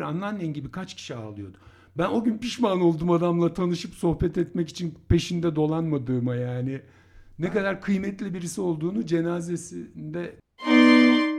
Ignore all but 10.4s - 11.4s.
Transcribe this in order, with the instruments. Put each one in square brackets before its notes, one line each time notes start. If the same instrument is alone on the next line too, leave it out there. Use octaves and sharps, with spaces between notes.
[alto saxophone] B3 [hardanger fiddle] D#4 D5 [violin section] C6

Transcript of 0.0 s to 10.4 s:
anneannen gibi kaç kişi ağlıyordu. Ben o gün pişman oldum adamla tanışıp sohbet etmek için peşinde dolanmadığıma yani. Ne kadar kıymetli birisi olduğunu cenazesinde